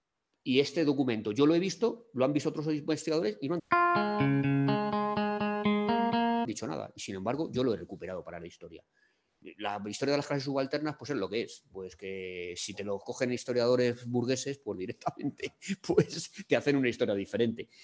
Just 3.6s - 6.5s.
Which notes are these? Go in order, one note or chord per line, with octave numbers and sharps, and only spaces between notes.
F4
G#3
C#3
C#3
G#3
G#3
G#3
G#3
G#3
A#3
A#3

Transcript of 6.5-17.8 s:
dicho nada. Y sin embargo, yo lo he recuperado para la historia. La historia de las clases subalternas, pues es lo que es. Pues que si te lo cogen historiadores burgueses, pues directamente pues te hacen una historia diferente.